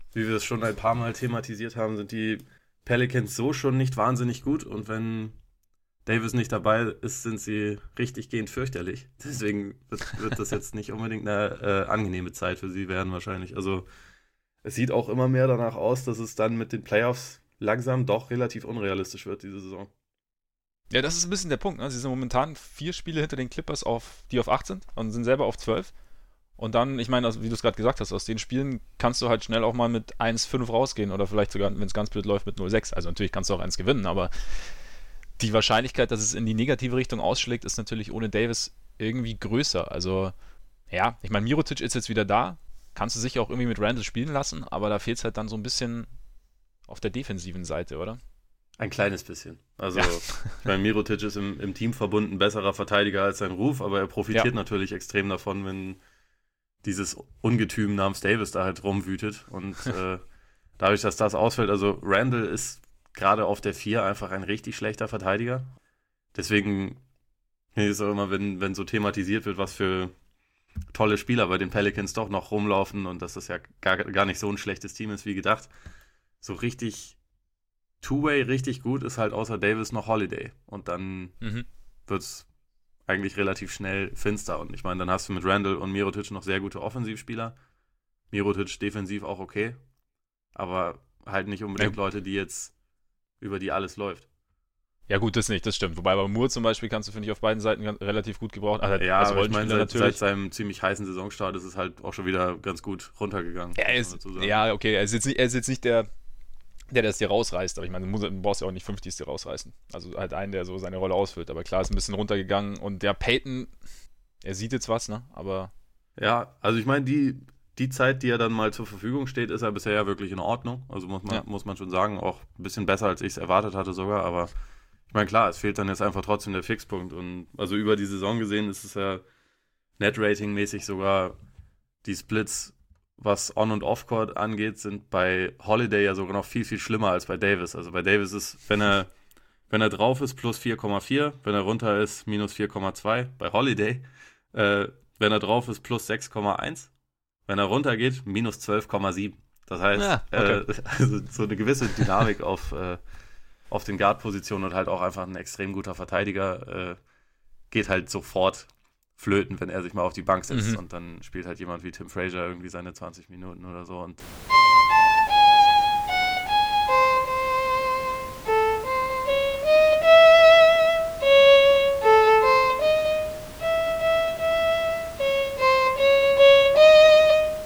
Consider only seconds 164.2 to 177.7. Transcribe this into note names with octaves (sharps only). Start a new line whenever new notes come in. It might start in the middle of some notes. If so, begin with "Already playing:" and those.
C6
A5
G#5
F#5
G#5
C5
C5
A4
C5
C#5
D#5
E5
C#5
A4
C5
D#5
E5
E5
E5
C#5
C5
C#5
C#5
D#5